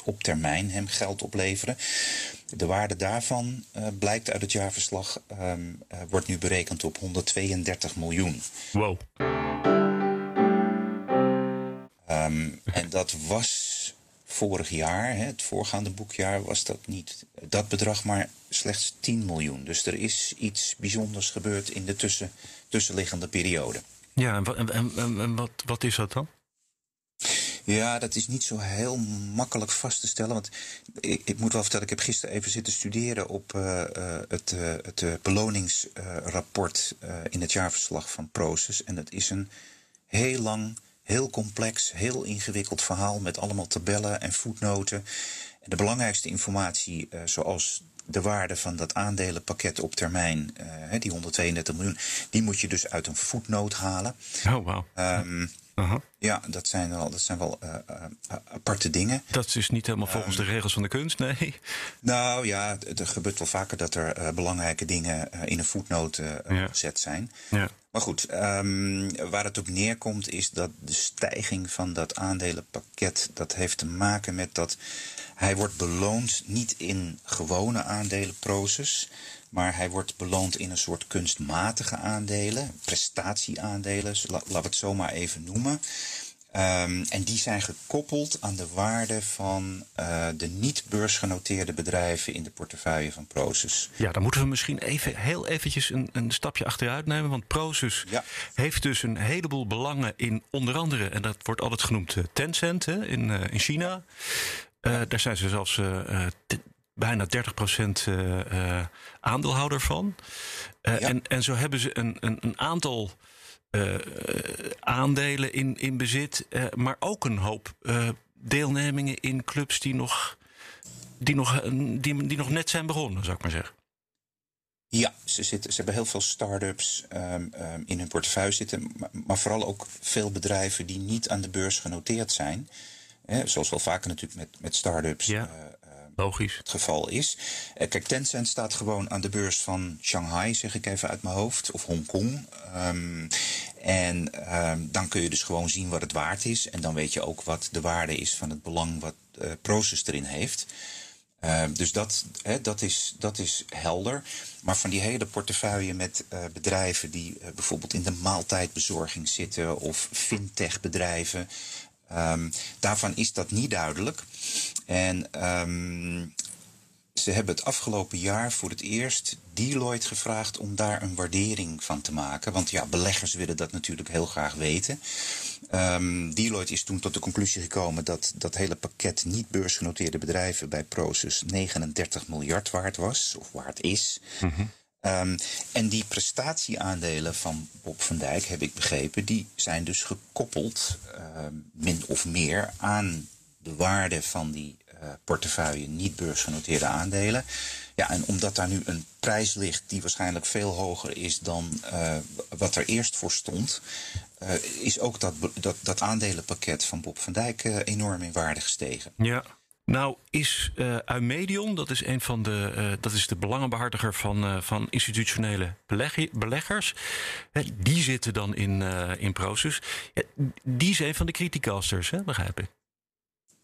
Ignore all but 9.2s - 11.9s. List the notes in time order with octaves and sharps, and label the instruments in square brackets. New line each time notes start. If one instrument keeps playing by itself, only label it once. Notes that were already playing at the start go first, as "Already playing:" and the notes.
Already playing: [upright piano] D2 C3 A3 D4
G2 D3 G3 E4
G4
A2 G3 D4 G4
C3 G3 C4